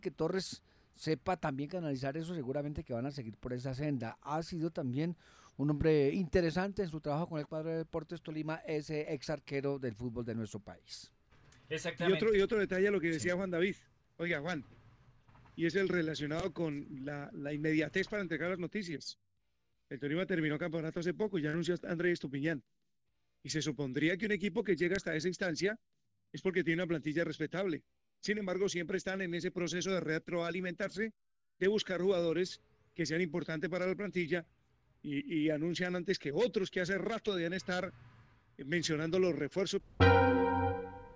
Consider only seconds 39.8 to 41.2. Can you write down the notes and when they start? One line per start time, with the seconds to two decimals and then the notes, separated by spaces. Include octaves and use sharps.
40.00 F#2 C4 A#4 B4 G5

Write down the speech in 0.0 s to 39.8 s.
que Torres sepa también canalizar eso, seguramente que van a seguir por esa senda. Ha sido también un hombre interesante en su trabajo con el cuadro de Deportes Tolima, ese ex arquero del fútbol de nuestro país. Exactamente. Y otro, y otro detalle, lo que decía Juan David. Oiga, Juan, y es el relacionado con la, la, inmediatez para entregar las noticias. El Tolima terminó campeonato hace poco y ya anunció a Andrés Estupiñán. Y se supondría que un equipo que llega hasta esa instancia es porque tiene una plantilla respetable. Sin embargo, siempre están en ese proceso de retroalimentarse, de buscar jugadores que sean importantes para la plantilla y, anuncian antes que otros que hace rato deben estar mencionando los refuerzos